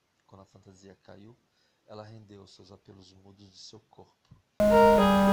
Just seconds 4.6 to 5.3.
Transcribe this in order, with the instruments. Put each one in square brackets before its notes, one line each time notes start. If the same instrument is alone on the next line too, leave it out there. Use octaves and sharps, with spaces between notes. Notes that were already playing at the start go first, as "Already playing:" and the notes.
Already playing: [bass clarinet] G#3
[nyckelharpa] A#4
[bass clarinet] G3 [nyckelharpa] G#4